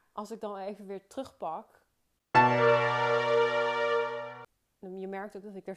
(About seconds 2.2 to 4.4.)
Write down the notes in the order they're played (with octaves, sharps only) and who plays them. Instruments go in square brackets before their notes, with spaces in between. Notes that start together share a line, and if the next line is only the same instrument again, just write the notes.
[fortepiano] B2 A5 [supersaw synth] A#4 D5